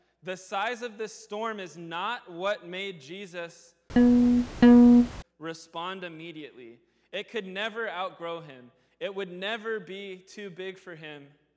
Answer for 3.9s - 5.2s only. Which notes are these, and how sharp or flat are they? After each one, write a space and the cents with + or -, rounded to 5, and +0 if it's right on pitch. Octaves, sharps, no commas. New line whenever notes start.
B3 -25
B3 -40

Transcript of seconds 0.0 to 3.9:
The size of this storm is not what made Jesus